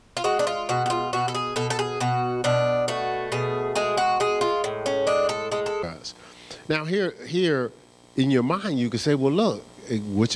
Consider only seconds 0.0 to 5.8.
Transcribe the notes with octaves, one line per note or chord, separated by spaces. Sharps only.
F4
G#3 F#4
D4
F4
B2 F#4
F#4
F4
B2 F#4
A4
G#4
B2 A4
A4
G#4
B2 F#4
B2 D4
A3 F#4
B2 G#4
G#3 G#4
F#4
G#3 G#4
F4
A2
C#4
G#3 D4
A4
G#3 A4
A4